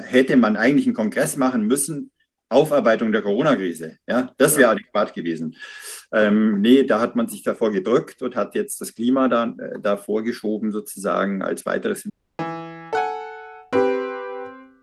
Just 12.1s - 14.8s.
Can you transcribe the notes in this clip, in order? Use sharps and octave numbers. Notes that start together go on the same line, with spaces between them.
E3
A4 F#5 G#5
C4 G4 B4